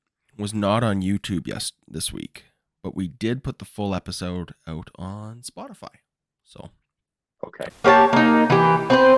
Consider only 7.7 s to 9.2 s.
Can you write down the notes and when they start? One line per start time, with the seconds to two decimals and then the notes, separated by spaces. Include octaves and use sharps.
7.84 A#3 G4 C#5 A5
8.13 A#3 D#4
8.50 E3 G4
8.90 C4 B4 C5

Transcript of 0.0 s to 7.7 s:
was not on YouTube yes this week, but we did put the full episode out on Spotify. So Okay.